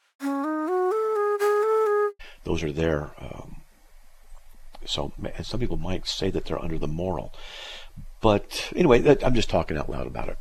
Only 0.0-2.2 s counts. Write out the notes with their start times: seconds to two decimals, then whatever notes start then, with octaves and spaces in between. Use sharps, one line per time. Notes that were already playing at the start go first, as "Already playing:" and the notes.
0.22 C#4
0.44 D#4
0.68 F#4
0.91 A4
1.16 G#4
1.39 G#4
1.63 A4
1.86 G#4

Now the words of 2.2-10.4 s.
those are there. Um, so, and some people might say that they're under the moral, but anyway, I'm just talking out loud about it.